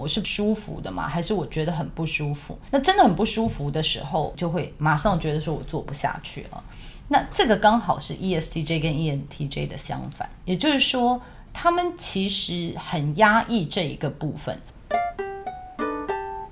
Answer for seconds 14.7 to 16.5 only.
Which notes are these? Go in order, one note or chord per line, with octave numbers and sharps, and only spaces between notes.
D5 F5
G4
F#5
D4 D#4 A4 B4
G4 A5